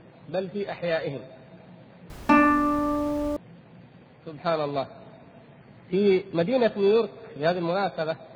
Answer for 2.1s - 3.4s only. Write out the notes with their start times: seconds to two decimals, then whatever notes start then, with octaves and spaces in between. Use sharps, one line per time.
2.29 D4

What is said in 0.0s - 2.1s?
بل في أحيائهم.